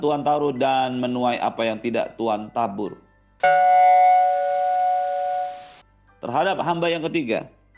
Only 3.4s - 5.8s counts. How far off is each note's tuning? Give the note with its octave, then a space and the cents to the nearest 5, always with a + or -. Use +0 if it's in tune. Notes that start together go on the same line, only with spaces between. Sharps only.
C#5 +40 F#5 -20